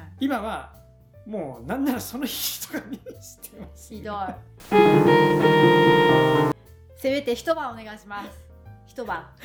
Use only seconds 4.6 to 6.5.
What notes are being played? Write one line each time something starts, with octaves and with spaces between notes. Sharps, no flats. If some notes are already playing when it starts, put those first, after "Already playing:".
G3 G#4
F3
D#3
D3 F3
D3 F3 A#4
D#3 G3 A#4
D3 F3
D3 F3
C3 D#3
D3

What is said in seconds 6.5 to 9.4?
せめて一晩お願いします。一晩。